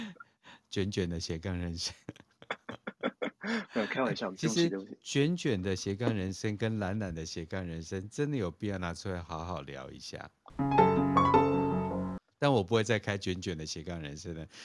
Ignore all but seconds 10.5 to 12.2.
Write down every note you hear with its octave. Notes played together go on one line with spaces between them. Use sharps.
C#3
G#5
F#2 A4 A5
C#3
F#1 C#6
B5
C#3 A4 A5
F#2
F#2
F#1